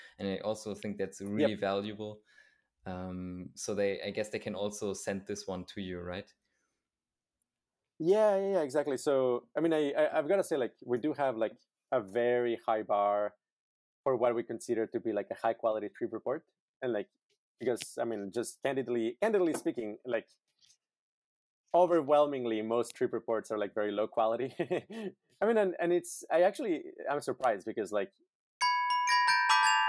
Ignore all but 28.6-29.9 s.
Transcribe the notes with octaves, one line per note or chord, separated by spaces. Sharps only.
B5 G#6 C#7
B5
B5 G#6 A#6 D7
A#5 G6 A6 D7
A5 B5 D6 E6 G6 B6
A5 G#6 A6 F7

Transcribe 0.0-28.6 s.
And I also think that's really valuable. Um, so they, I guess, they can also send this one to you, right? yeah, yeah, exactly. So I mean, I, I I've got to say, like we do have like a very high bar for what we consider to be like a high quality trip report, and like because I mean, just candidly, candidly speaking, like overwhelmingly most trip reports are like very low quality i mean and, and it's i actually i'm surprised because like